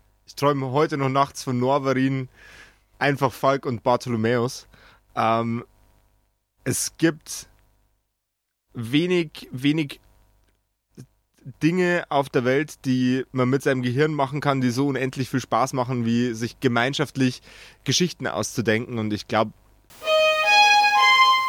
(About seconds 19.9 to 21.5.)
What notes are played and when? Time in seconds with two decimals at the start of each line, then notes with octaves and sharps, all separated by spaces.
20.04 D#5
20.45 G#5
20.97 C6